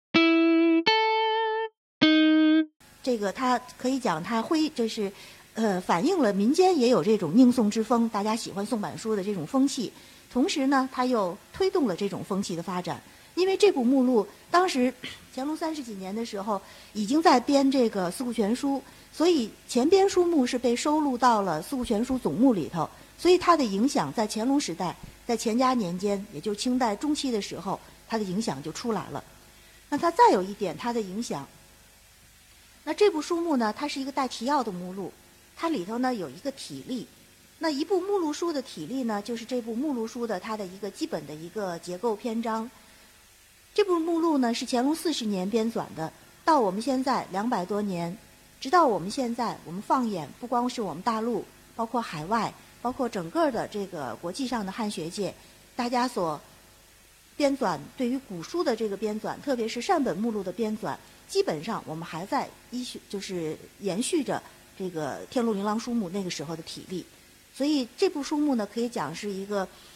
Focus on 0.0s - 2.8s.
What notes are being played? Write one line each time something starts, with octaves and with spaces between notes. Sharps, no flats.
E4
A4
D#4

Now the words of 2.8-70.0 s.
这个它可以讲它会就是呃反映了民间也有这种宁宋之风，大家喜欢宋版书的这种风气，同时呢，它又推动了这种风气的发展。因为这部目录当时乾隆三十几年的时候已经在编这个《四库全书》，所以前编书目是被收录到了《四库全书总目》里头，所以它的影响在乾隆时代，在乾嘉年间，也就是清代中期的时候，它的影响就出来了。那它再有一点，它的影响，那这部书目呢，它是一个带提要的目录，它里头呢有一个体例，那一部目录书的体例呢，就是这部目录书的它的一个基本的一个结构篇章。这部目录呢是乾隆四十年编纂的，到我们现在两百多年，直到我们现在，我们放眼不光是我们大陆，包括海外，包括整个的这个国际上的汉学界，大家所编纂对于古书的这个编纂，特别是善本目录的编纂，基本上我们还在依续，就是延续着这个《天禄琳琅书目》那个时候的体力，所以这部书目呢，可以讲是一个。